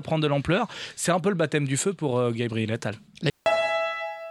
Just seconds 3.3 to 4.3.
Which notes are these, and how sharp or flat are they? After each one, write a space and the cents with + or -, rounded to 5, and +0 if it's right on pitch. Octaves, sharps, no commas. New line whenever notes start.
E5 +0 G#5 +0